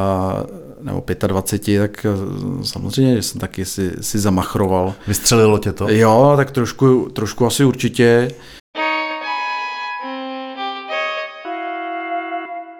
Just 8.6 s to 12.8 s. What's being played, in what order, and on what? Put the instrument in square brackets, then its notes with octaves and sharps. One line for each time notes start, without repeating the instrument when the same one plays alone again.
[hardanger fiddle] D#4 C#5
G#5 B5
C4
G4
C#5 D#5
[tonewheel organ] E4 F#4 [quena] F5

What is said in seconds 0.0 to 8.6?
nebo 25, tak e, samozřejmě jsem taky si, si zamachroval. Vystřelilo tě to? Jo, tak trošku, trošku asi určitě.